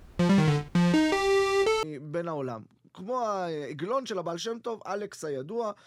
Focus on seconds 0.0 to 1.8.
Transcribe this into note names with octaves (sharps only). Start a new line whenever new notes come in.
F3
G3
D#3
D3
F3
D#4
G4
A4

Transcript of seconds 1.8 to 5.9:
בין העולם. כמו העגלון של הבעל שם טוב, אלכס הידוע,